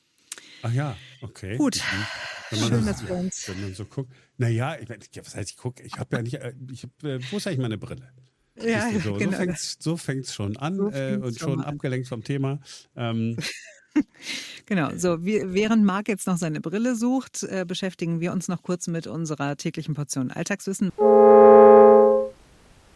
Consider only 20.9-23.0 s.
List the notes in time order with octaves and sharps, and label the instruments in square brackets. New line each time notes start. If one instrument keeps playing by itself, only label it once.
[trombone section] A3 G#4 C5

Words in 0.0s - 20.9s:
Ach ja, okay. Gut. Wenn man, Schön, das, dass wir uns- wenn man so guckt. Naja, ich, mein, was heißt, ich gucke, ich habe ja nicht, äh, ich hab, äh, wo ist eigentlich meine Brille? Ja, so, genau. so fängt's, so fängt's schon an So äh, und schon schon abgelenkt vom Thema. Ähm, Genau, so wie, während Marc jetzt noch seine Brille sucht, äh, beschäftigen wir uns noch kurz mit unserer täglichen Portion Alltagswissen.